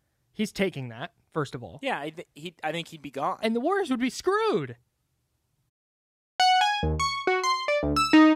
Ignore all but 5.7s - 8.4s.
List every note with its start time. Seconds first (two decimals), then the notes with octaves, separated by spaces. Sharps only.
6.40 F#5
6.61 G#5
6.83 D#2
7.00 C#6
7.27 F#4
7.44 C6
7.68 D5
7.83 D2
7.96 E6
8.13 D#4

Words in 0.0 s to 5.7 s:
he's taking that first of all. Yeah, I, th- he, I think he'd be gone. and the Warriors would be screwed.